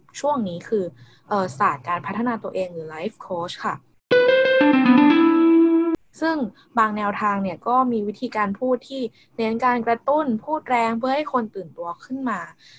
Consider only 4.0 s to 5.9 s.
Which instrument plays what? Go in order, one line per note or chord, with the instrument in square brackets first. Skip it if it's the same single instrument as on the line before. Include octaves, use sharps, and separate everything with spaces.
[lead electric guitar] B4
C5
C5
D4
C4
B3
D4
E4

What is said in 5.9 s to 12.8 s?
ซึ่งบางแนวทางเนี่ยก็มีวิธีการพูดที่เน้นการกระตุ้นพูดแรงเพื่อให้คนตื่นตัวขึ้นมา